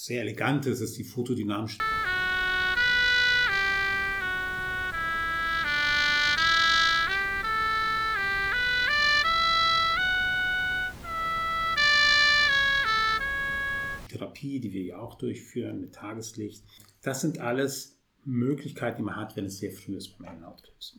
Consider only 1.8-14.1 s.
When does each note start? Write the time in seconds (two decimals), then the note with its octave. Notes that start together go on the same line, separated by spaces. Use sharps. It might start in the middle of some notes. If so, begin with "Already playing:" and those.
Already playing: A4
2.05 F#4
2.76 B4
3.48 G4
4.21 F#4
4.92 E4
5.64 D4
6.37 E4
7.08 G4
7.44 A4
8.16 G4
8.53 B4
8.88 D5
9.24 E5
9.97 F#5
11.04 E5
11.77 D5
12.49 C#5
12.85 A4
13.20 C#5